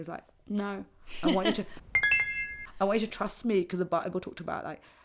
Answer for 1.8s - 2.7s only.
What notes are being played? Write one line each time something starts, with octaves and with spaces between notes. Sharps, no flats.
C7
G#6
E7
C7